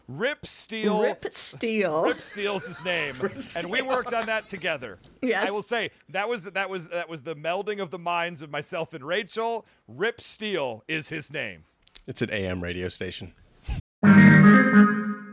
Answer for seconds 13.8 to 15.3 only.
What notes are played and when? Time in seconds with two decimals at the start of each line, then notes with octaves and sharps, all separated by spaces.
14.03 G#2 G#3
14.06 D#3 G3
14.17 A#3
14.31 G3
14.43 G#3
14.54 C4
14.73 G#3